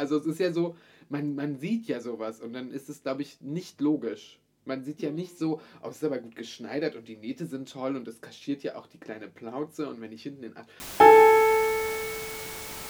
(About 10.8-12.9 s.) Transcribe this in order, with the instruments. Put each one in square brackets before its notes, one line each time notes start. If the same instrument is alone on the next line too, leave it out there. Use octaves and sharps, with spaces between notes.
[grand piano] A4 G#5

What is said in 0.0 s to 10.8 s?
Also es ist ja so, man, man sieht ja sowas und dann ist es, glaube ich, nicht logisch. Man sieht ja nicht so, oh, es ist aber gut geschneidert und die Nähte sind toll und es kaschiert ja auch die kleine Plauze und wenn ich hinten den Arsch